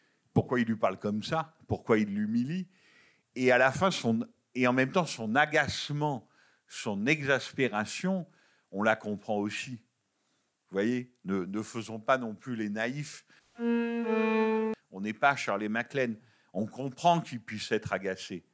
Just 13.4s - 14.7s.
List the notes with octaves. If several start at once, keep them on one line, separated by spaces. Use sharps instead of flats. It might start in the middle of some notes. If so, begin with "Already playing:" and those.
A#3
A3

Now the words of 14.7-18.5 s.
On n'est pas Charlie MacLaine. On comprend qu'il puisse être agacé.